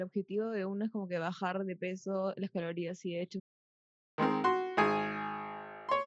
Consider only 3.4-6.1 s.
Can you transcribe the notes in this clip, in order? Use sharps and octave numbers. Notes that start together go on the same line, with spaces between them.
D#3 G#3 C4 A#4
F#4 C6
G#1 G#4 G#5
C#5 C6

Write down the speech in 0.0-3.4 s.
objetivo de uno es como que bajar de peso las calorías y de hecho